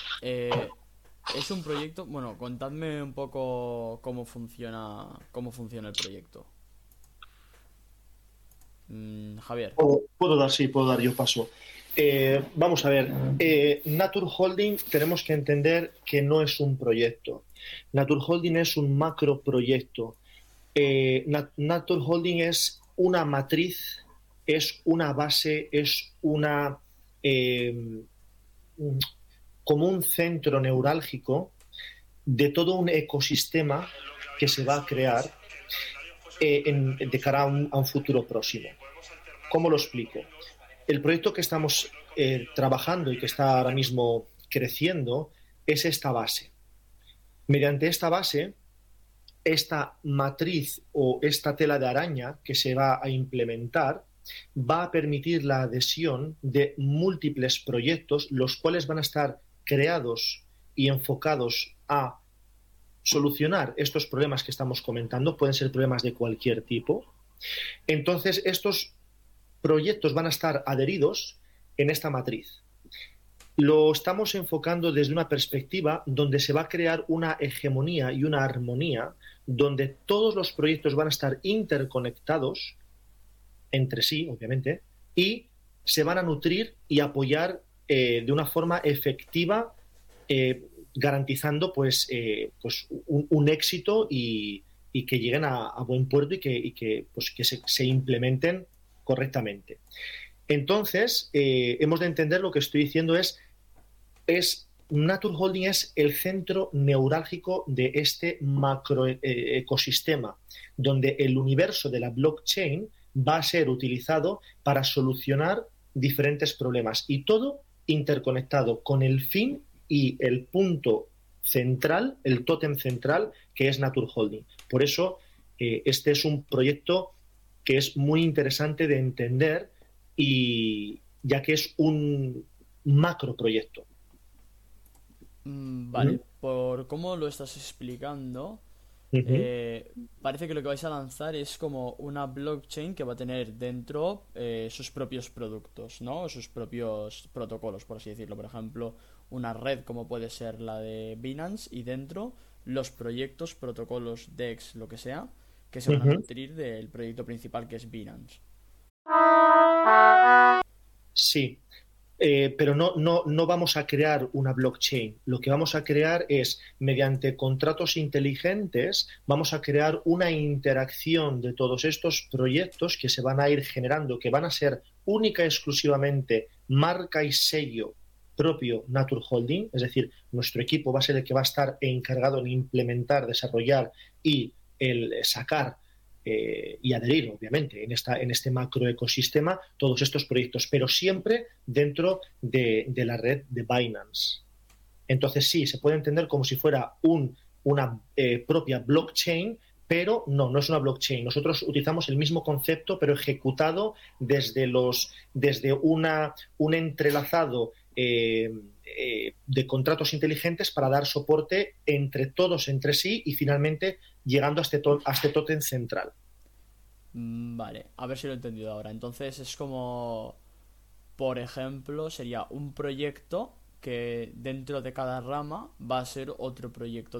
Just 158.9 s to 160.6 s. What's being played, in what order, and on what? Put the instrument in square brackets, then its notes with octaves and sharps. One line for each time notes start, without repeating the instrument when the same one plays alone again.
[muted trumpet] D#4 [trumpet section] E4
[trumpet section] E4
[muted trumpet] A3 [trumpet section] F#4
[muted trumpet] B3